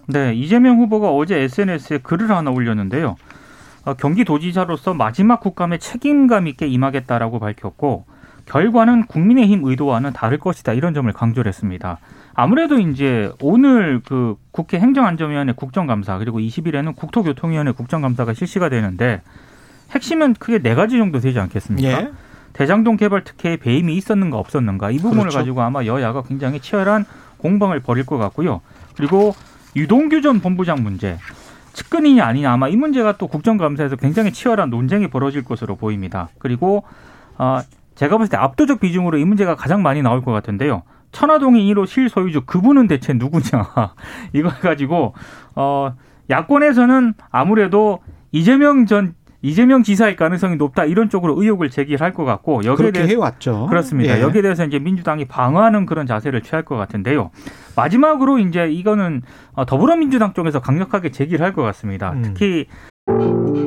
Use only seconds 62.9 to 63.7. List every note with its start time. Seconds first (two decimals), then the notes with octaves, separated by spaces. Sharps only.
63.08 A#2 G4 A4
63.25 F3
63.43 D3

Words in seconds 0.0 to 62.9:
네, 이재명 후보가 어제 SNS에 글을 하나 올렸는데요. 어, 경기도지사로서 마지막 국감에 책임감 있게 임하겠다라고 밝혔고 결과는 국민의힘 의도와는 다를 것이다 이런 점을 강조를 했습니다. 아무래도 이제 오늘 그 국회 행정안전위원회 국정감사 그리고 20일에는 국토교통위원회 국정감사가 실시가 되는데 핵심은 크게 네 가지 정도 되지 않겠습니까? 예. 대장동 개발 특혜에 배임이 있었는가 없었는가 이 부분을 그렇죠. 가지고 아마 여야가 굉장히 치열한 공방을 벌일 것 같고요. 그리고 유동규 전 본부장 문제. 측근이냐 아니냐 아마 이 문제가 또 국정감사에서 굉장히 치열한 논쟁이 벌어질 것으로 보입니다. 그리고 어, 제가 봤을 때 압도적 비중으로 이 문제가 가장 많이 나올 것 같은데요. 천화동인 1호 실소유주 그분은 대체 누구냐 이걸 가지고 어 야권에서는 아무래도 이재명 전 이재명 지사의 가능성이 높다 이런 쪽으로 의혹을 제기할 것 같고 여기에 대해서 해왔죠. 그렇습니다. 예. 여기에 대해서 이제 민주당이 방어하는 그런 자세를 취할 것 같은데요. 마지막으로 이제 이거는 어, 더불어민주당 쪽에서 강력하게 제기를 할 것 같습니다. 음. 특히